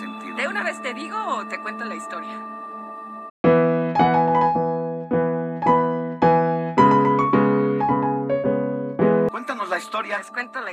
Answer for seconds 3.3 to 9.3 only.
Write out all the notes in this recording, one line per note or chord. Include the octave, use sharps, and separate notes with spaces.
E3 B3
G#5
E3 B3 F#5
G#5
G#5
B5
G#5
E3 B3
E3 B3
G#5
E3 B3 B5
E3 B3 G#5
C#3 G#3 B3 B5
B5
B5
C#6
C#3 G#3 B3
G#5
C#3 G#3 B3 B5
G#5
C#5
C#3 G#3 B3 C#5
E3 G#3 B3